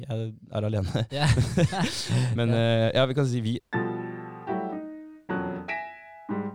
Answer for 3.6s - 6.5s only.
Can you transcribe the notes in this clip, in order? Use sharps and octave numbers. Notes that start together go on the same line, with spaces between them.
B2 F3 G3 F4 A4 A6
F#3 G3 A3 E4 F#4 G4
D#4
E1 F2 F#3 C#4 F#6
E5 G#5 A#6 B6 D7 E7
G#2 G3 G#3